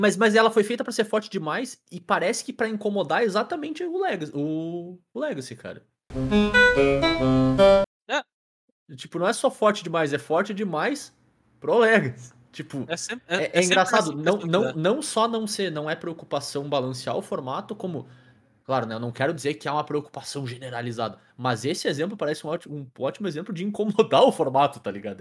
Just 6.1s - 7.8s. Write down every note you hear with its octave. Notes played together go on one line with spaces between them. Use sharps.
C3
G#3
B4
C#3
E4
C3
G3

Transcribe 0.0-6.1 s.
mas, mas ela foi feita pra ser forte demais e parece que pra incomodar exatamente o Legacy, o, o Legacy, cara.